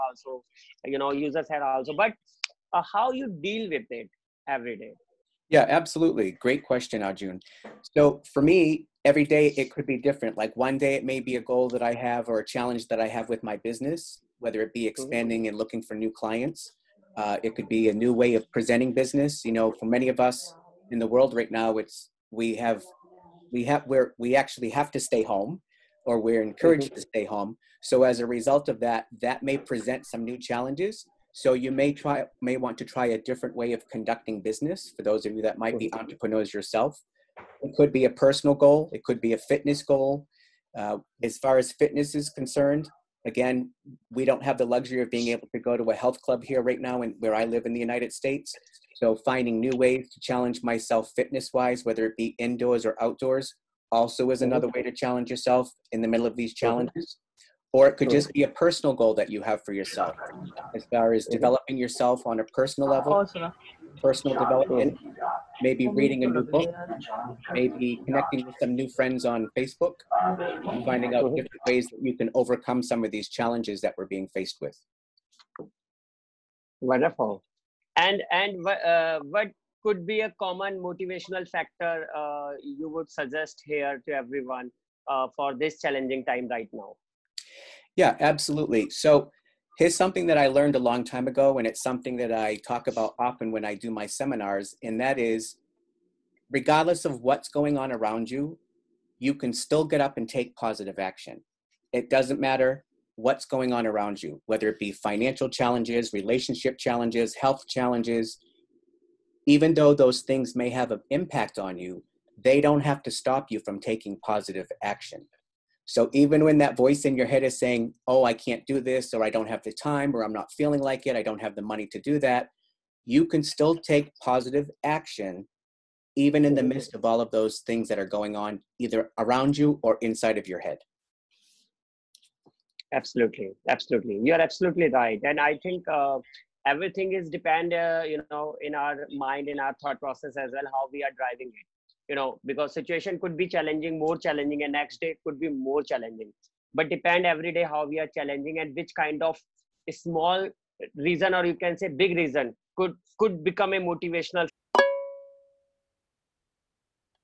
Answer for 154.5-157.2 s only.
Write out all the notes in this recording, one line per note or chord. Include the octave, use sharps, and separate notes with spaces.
C#5 B5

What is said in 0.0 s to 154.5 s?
also you know users have also but uh, how you deal with it every day yeah absolutely. Great question arjun. So for me every day it could be different. Like one day it may be a goal that i have or a challenge that i have with my business whether it be mm-hmm. expanding and looking for new clients. Uh, it could be a new way of presenting business. You know for many of us in the world right now it's we have we have where we actually have to stay home or we're encouraged mm-hmm. to stay home. So as a result of that that may present some new challenges so you may try may want to try a different way of conducting business for those of you that might be mm-hmm. entrepreneurs yourself. It could be a personal goal it could be a fitness goal. Uh, as far as fitness is concerned again we don't have the luxury of being able to go to a health club here right now in, where i live in the united states. So finding new ways to challenge myself fitness wise, whether it be indoors or outdoors, also is another way to challenge yourself in the middle of these challenges. Or it could just be a personal goal that you have for yourself, as far as developing yourself on a personal level, personal. development, maybe reading a new book, maybe connecting with some new friends on Facebook, and finding out different ways that you can overcome some of these challenges that we're being faced with. Wonderful. And and uh, what could be a common motivational factor uh, you would suggest here to everyone uh, for this challenging time right now yeah absolutely so here's something that i learned a long time ago and it's something that i talk about often when i do my seminars and that is regardless of what's going on around you you can still get up and take positive action it doesn't matter what's going on around you, whether it be financial challenges, relationship challenges, health challenges. Even though those things may have an impact on you, they don't have to stop you from taking positive action. So even when that voice in your head is saying, oh, I can't do this, or I don't have the time, or I'm not feeling like it, I don't have the money to do that, you can still take positive action even in the midst of all of those things that are going on either around you or inside of your head. Absolutely. Absolutely. You're absolutely right. And i think uh, everything is depend uh, you know in our mind in our thought process as well how we are driving it you know because situation could be challenging more challenging and next day could be more challenging. But depend every day how we are challenging and which kind of small reason or you can say big reason could could become a motivational